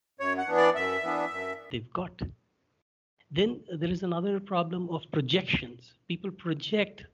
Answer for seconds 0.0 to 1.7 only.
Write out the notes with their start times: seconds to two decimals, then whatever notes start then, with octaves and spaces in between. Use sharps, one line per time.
0.20 F#2 C#5
0.38 F#5
0.47 E3 B3 D4
0.57 D5
0.75 F#2 E5
1.03 E3 B3 D4
1.30 F#2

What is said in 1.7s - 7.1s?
they've got. Then there is another problem of projections. People project